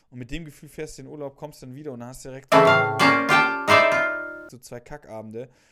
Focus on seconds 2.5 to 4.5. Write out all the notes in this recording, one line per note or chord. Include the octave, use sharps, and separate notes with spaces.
C#3 E3 A3 C4 E4
A2 F5
A#3 C#4 C5 D5
F4 G4 G5 A5
D#4 E4 C5 D5 E5
F4